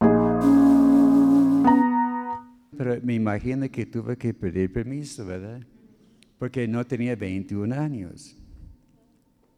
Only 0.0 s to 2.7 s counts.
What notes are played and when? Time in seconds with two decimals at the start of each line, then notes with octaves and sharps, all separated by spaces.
0.01 A#1 D#4 G#4
0.42 C#4
1.64 B3 A#5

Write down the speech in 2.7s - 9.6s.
pero me imagino que tuve que pedir permiso, ¿verdad? Porque no tenía 21 años.